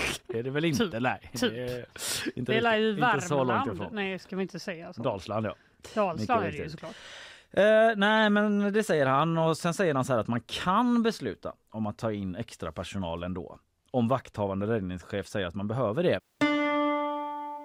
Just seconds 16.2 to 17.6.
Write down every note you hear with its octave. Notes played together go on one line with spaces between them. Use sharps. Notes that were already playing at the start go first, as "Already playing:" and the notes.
D4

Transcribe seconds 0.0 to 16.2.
det är det väl inte? Typ. Nej, Typ. det är inte, Det är i Värmland. Nej, ska vi inte säga så. Dalsland ja. Dalsland är det ju såklart. Eh, nej men det säger han och sen säger han så här att man kan besluta om att ta in extra personal ändå. Om vakthavande räddningschef säger att man behöver det.